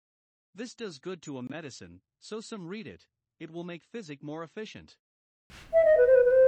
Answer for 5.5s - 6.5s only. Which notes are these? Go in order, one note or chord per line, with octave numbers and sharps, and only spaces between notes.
E5
D#5
B4
C5
B4
B4
C5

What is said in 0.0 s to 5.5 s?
This does good to a medicine, so some read it, it will make physic more efficient.